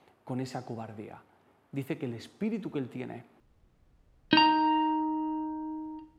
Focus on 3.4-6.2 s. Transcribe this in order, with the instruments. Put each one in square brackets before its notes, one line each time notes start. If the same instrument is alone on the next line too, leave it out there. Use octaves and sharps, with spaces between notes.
[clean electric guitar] D#4 A#5